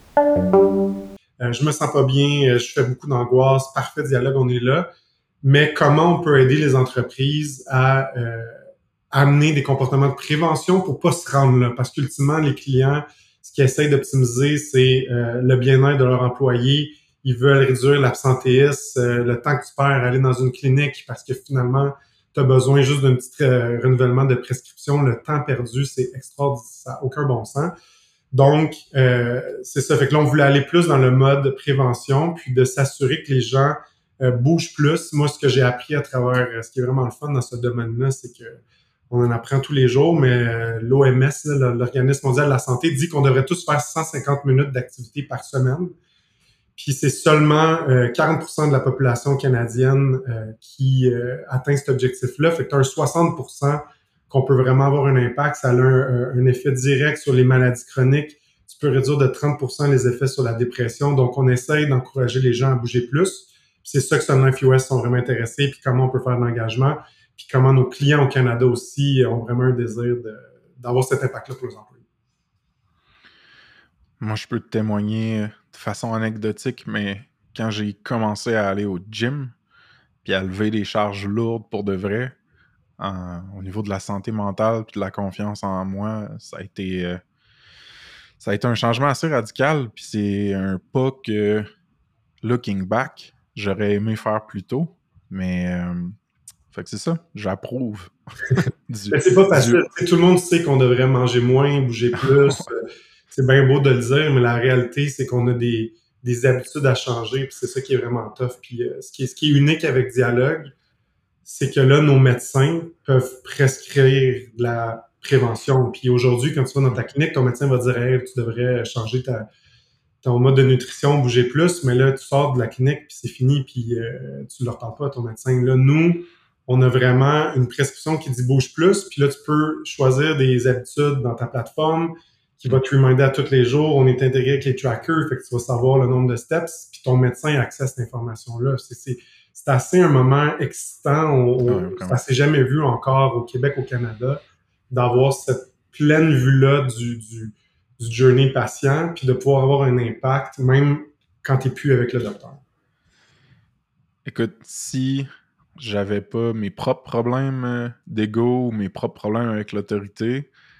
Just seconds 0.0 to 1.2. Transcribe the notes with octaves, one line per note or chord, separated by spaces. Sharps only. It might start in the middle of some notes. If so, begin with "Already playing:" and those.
D4
F#2
G3